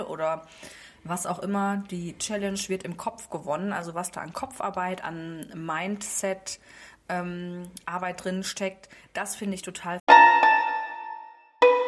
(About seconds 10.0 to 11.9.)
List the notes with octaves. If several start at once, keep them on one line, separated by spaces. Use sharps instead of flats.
F4 A5 A#5
A5
B4